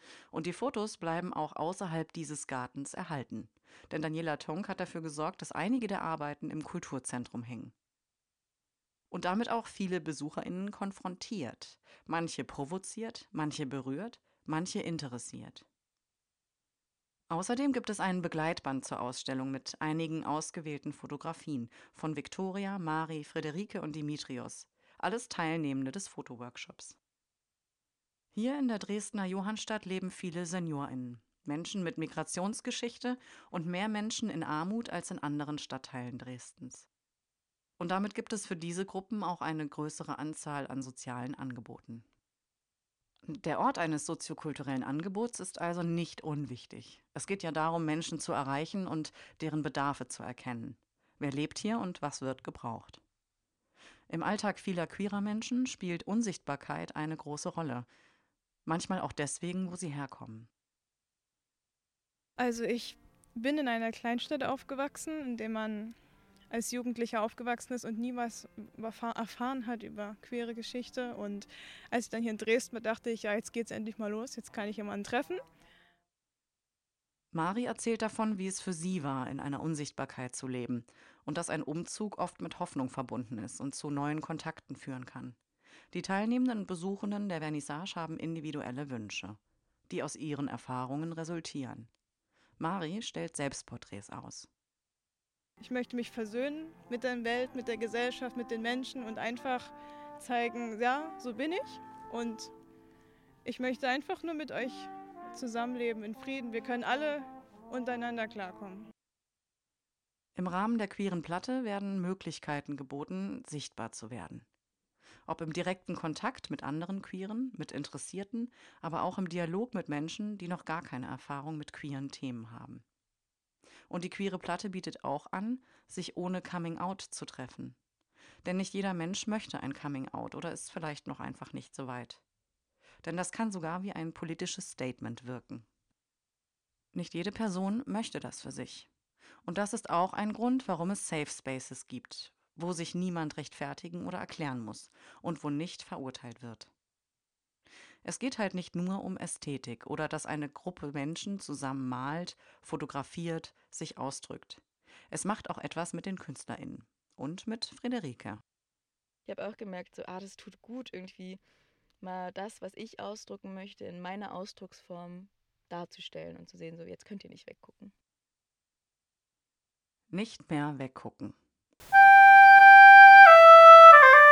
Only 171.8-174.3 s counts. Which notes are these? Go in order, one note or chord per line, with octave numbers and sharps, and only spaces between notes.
G5
G5
E5
D5
C5
D5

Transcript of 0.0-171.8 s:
Und die Fotos bleiben auch außerhalb dieses Gartens erhalten. Denn Daniela Tonk hat dafür gesorgt, dass einige der Arbeiten im Kulturzentrum hängen. Und damit auch viele BesucherInnen konfrontiert. Manche provoziert, manche berührt, manche interessiert. Außerdem gibt es einen Begleitband zur Ausstellung mit einigen ausgewählten Fotografien von Viktoria, Mari, Friederike und Dimitrios, alles Teilnehmende des Fotoworkshops. Hier in der Dresdner Johannstadt leben viele SeniorInnen, Menschen mit Migrationsgeschichte und mehr Menschen in Armut als in anderen Stadtteilen Dresdens. Und damit gibt es für diese Gruppen auch eine größere Anzahl an sozialen Angeboten. Der Ort eines soziokulturellen Angebots ist also nicht unwichtig. Es geht ja darum, Menschen zu erreichen und deren Bedarfe zu erkennen. Wer lebt hier und was wird gebraucht? Im Alltag vieler queerer Menschen spielt Unsichtbarkeit eine große Rolle. Manchmal auch deswegen, wo sie herkommen. Also ich bin in einer Kleinstadt aufgewachsen, in der man als Jugendlicher aufgewachsen ist und nie was erfahren hat über queere Geschichte. Und als ich dann hier in Dresden war, dachte ich, ja, jetzt geht's endlich mal los, jetzt kann ich jemanden treffen. Mari erzählt davon, wie es für sie war, in einer Unsichtbarkeit zu leben und dass ein Umzug oft mit Hoffnung verbunden ist und zu neuen Kontakten führen kann. Die teilnehmenden und Besuchenden der Vernissage haben individuelle Wünsche, die aus ihren Erfahrungen resultieren. Mari stellt Selbstporträts aus. Ich möchte mich versöhnen mit der Welt, mit der Gesellschaft, mit den Menschen und einfach zeigen, ja, so bin ich und ich möchte einfach nur mit euch zusammenleben in Frieden. Wir können alle untereinander klarkommen. Im Rahmen der queeren Platte werden Möglichkeiten geboten, sichtbar zu werden. Ob im direkten Kontakt mit anderen Queeren, mit Interessierten, aber auch im Dialog mit Menschen, die noch gar keine Erfahrung mit queeren Themen haben. Und die queere Platte bietet auch an, sich ohne Coming Out zu treffen. Denn nicht jeder Mensch möchte ein Coming Out oder ist vielleicht noch einfach nicht so weit. Denn das kann sogar wie ein politisches Statement wirken. Nicht jede Person möchte das für sich. Und das ist auch ein Grund, warum es Safe Spaces gibt, wo sich niemand rechtfertigen oder erklären muss und wo nicht verurteilt wird. Es geht halt nicht nur um Ästhetik oder dass eine Gruppe Menschen zusammen malt, fotografiert, sich ausdrückt. Es macht auch etwas mit den KünstlerInnen und mit Friederike. Ich habe auch gemerkt, so, ah, das tut gut, irgendwie mal das, was ich ausdrucken möchte, in meiner Ausdrucksform darzustellen und zu sehen, so, jetzt könnt ihr nicht weggucken. Nicht mehr weggucken.